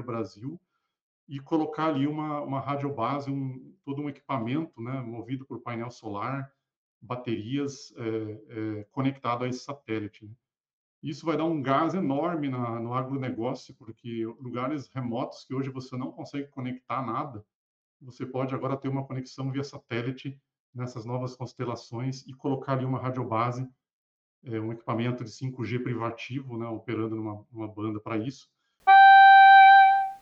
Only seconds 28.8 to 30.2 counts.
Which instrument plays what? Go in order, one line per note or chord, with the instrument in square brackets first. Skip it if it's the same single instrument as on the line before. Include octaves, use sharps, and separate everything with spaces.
[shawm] G5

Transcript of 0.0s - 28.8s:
Brasil e colocar ali uma, uma radiobase, um, todo um equipamento, né, movido por painel solar, baterias é, é, conectado a esse satélite. Né? Isso vai dar um gás enorme na, no agronegócio, porque lugares remotos que hoje você não consegue conectar nada, você pode agora ter uma conexão via satélite nessas novas constelações e colocar ali uma radiobase, é, um equipamento de 5G privativo, né, operando numa, numa banda para isso.